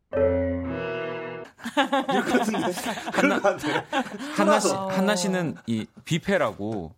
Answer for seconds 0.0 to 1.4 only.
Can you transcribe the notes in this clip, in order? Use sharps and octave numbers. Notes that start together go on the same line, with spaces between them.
F2 A4 C#5 D5
B2 E3 A#3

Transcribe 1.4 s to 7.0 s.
이럴 것 같은데. 한나, 한나 씨, 한나 씨는 이 뷔페라고.